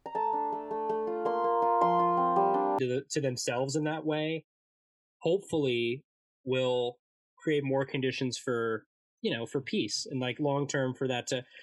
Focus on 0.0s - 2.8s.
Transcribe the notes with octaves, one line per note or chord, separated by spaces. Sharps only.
A#5
A3 A5
D4
A3
A3
A3
F4
A#3 C6
A#3
F4
F3 C6
F4
C4
G3
D4